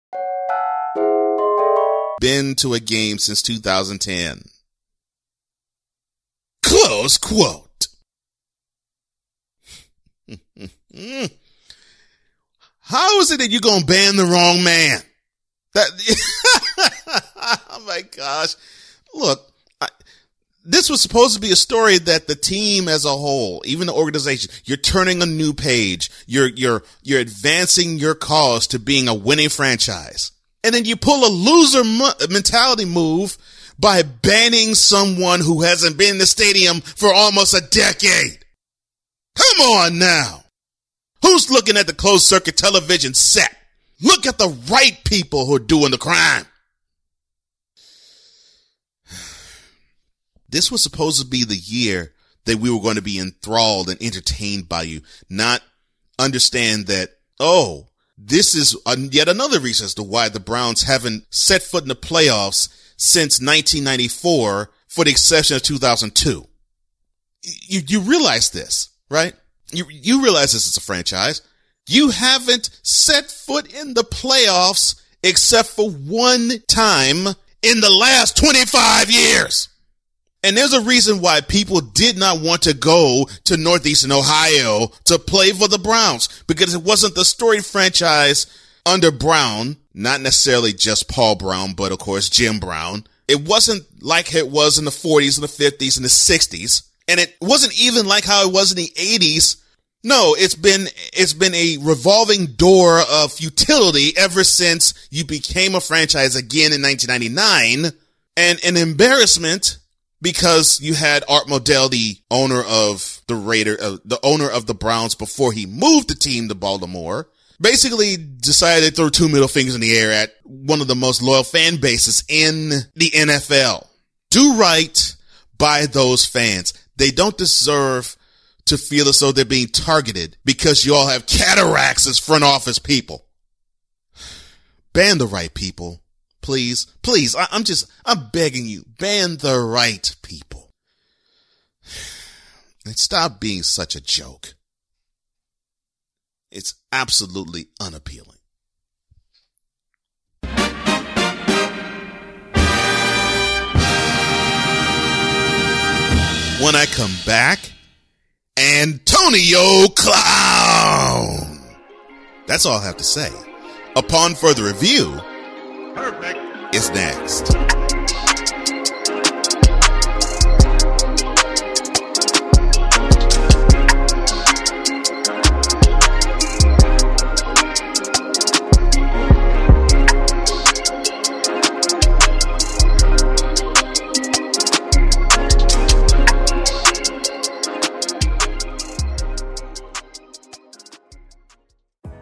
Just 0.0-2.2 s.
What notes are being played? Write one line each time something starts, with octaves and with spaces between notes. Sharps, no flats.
C#5 F#5
F5 F#5 G#5 A5 E6 F#6
E4 G#4 C5 E5 F#5
G#4 D#5 C6
A4 D5 E5 G5
D#5 B5 C#6